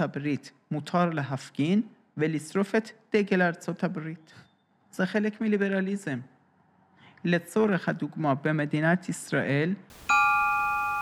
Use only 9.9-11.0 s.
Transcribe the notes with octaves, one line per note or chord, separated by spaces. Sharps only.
G#5 D6 F6 D#7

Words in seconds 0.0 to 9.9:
הברית מותר להפגין ולשרוף את דגל ארצות הברית. זה חלק מליברליזם. לצורך הדוגמה, במדינת ישראל,